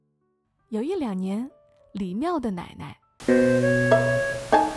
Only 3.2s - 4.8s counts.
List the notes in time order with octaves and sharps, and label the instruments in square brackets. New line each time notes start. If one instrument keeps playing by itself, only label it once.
[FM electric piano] B2 [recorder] C5
[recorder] C#5
[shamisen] B4 E5
D#4 G#5 A5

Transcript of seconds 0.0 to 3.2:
有一两年，李妙的奶奶